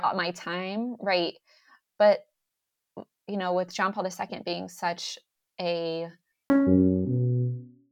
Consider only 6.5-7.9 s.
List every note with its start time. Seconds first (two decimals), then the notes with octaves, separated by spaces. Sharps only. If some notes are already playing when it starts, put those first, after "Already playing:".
Already playing: C#4
6.67 F#2
7.07 B2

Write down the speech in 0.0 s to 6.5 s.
uh, Yeah. my time right but you know with john paul ii being such a